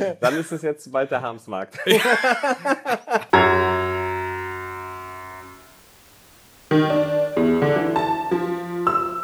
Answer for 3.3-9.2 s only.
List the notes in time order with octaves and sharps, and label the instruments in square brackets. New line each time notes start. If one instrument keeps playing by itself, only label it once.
[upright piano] F#2 A#5 G#6
[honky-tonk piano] D#3
D4
E2
D3
E3
A5
F3
E6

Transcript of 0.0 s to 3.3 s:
Dann ist es jetzt bald der Harmsmarkt.